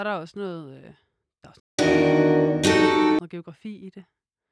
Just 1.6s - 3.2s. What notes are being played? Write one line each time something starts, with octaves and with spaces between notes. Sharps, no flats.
E2 D3 D#3 F#4 A#4
D#4 F#4 G4 A4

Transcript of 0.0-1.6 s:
der også noget, øh, der er også